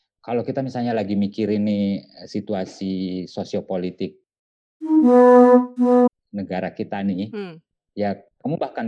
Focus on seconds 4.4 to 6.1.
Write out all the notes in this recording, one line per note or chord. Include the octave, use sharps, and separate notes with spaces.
D#4
B3
B3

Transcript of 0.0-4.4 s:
kalau kita misalnya lagi mikirin nih eh, situasi sosiopolitik